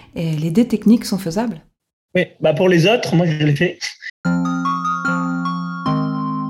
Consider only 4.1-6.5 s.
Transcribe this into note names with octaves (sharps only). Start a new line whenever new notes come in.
F3 C4 F6
D#6
C#6
D#6
F3 C4 F6
C#6
D#3 G#3 C4 C6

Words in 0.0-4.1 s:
Et les deux techniques sont faisables? Oui, bah pour les autres, moi je l'ai fait.